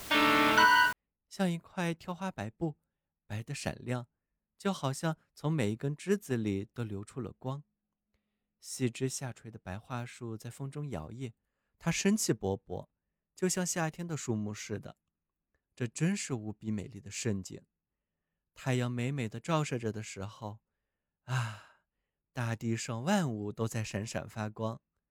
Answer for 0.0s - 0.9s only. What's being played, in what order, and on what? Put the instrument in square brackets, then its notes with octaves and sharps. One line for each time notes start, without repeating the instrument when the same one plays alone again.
[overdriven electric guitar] A3 D#4 [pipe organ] D4 A#5
[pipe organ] A#5 B5 G6 [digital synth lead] F#6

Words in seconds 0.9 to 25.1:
像一块挑花白布，白的闪亮，就好像从每一根枝子里都流出了光。细枝下垂的白桦树在风中摇曳，它生气勃勃，就像夏天的树木似的。这真是无比美丽的盛景。太阳美美的照射着的时候，啊，大地上万物都在闪闪发光，